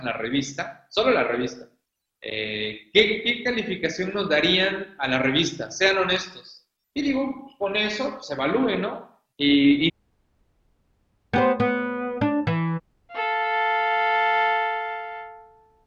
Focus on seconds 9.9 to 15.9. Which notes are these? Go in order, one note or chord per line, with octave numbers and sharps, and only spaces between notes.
B3 G4 C5
B3
D4
E3
A4 F5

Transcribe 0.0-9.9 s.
la revista? Solo la revista. Eh, ¿qué, calificación nos darían a la revista? Sean honestos. Y digo, con eso se evalúen, ¿no? Y,